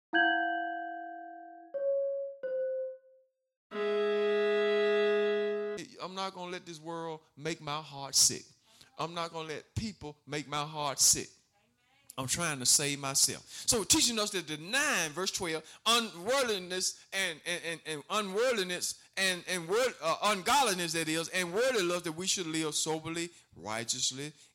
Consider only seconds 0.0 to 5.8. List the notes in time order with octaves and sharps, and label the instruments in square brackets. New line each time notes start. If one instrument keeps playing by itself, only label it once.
[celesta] E4 F5 F#5 G6 G#6 F#7
C#5
C5
[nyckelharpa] G#3 E5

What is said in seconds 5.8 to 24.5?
I'm not gonna let this world make my heart sick. I'm not going to let people make my heart sick. I'm trying to save myself. So teaching us that nine, verse 12, unworldliness and, and, and, and unworldliness and, and word, uh, ungodliness that is, and worldly love that we should live soberly, righteously,